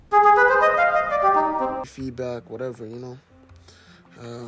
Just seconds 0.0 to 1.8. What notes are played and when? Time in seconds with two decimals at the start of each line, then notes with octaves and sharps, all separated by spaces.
0.13 G#4
0.25 G#4
0.37 B4
0.49 C5
0.62 D#5
0.78 F5
0.95 D#5
1.11 D5
1.23 G4
1.35 D#4
1.60 C4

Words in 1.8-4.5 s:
feedback, whatever, you know. Uh,